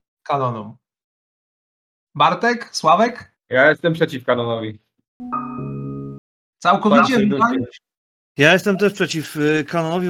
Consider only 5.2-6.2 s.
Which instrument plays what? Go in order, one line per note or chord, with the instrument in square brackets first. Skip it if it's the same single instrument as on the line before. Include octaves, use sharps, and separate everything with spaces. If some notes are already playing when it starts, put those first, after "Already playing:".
Already playing: [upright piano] B3
C#3 D#6
C#2
C#3